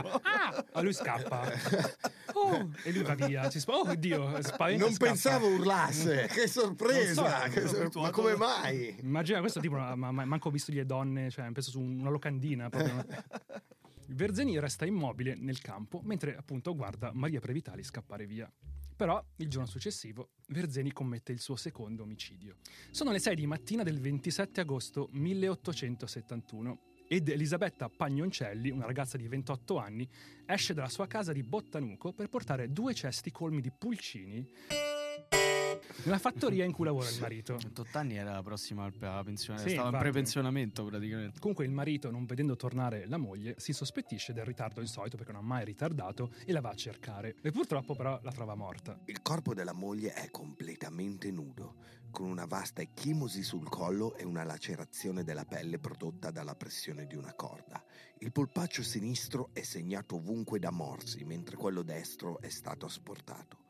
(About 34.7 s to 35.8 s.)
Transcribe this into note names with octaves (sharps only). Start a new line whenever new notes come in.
D4
D3 G4 D#5 B5 C#6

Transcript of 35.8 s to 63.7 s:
nella fattoria in cui lavora il marito. 28 anni era la prossima alla pensione, Sì, stava in infatti. prepensionamento praticamente. Comunque il marito, non vedendo tornare la moglie, si sospettisce del ritardo insolito perché non ha mai ritardato e la va a cercare. E purtroppo però la trova morta. Il corpo della moglie è completamente nudo, con una vasta ecchimosi sul collo e una lacerazione della pelle prodotta dalla pressione di una corda. Il polpaccio sinistro è segnato ovunque da morsi, mentre quello destro è stato asportato.